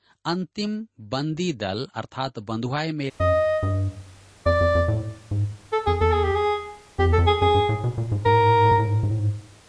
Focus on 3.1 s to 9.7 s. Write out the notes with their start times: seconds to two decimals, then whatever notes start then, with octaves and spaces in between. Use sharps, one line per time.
3.20 F#2 D#5
3.63 G2
4.46 F2 D5
4.61 F2
4.75 F2
4.88 A2
5.31 G#2
5.73 A4
5.87 F2 G#4
6.01 E2 A4
6.12 G#4
6.24 G4
6.35 G#4
6.99 F2 G4
7.09 E2 A4
7.18 F2
7.27 G#4
7.41 F#2 G#4
7.55 G2
7.69 A2
7.84 B2
7.98 A#2
8.12 G#2
8.25 G#2 A#4
8.32 A2
8.41 G#2
8.49 A2
8.57 G#2
8.65 A2
8.72 G#2
8.79 A2
8.87 G#2
8.96 A2
9.03 G#2
9.11 A2
9.19 G#2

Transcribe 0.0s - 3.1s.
अंतिम बंदी दल अर्थात बंधुआई में